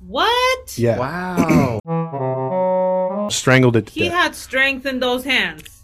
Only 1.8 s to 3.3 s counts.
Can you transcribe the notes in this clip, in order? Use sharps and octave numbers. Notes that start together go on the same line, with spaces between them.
E3
C#3
C3
C3
F#3
G3
G#3